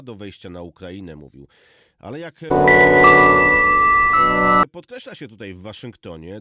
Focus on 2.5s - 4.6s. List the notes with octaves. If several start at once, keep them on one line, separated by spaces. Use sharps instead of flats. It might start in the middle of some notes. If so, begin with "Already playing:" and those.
Already playing: F#2 D3 B3 F#4 B4
B6
D6
B2 F#3 D4 B4 E6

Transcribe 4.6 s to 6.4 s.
podkreśla się tutaj w Waszyngtonie,